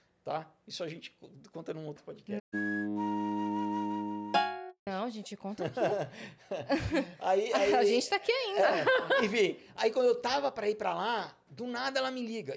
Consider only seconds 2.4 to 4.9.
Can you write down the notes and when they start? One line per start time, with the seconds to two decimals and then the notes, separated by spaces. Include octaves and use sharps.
2.54 G#2 G#6
2.97 A#5
4.34 F#4 F5 G#5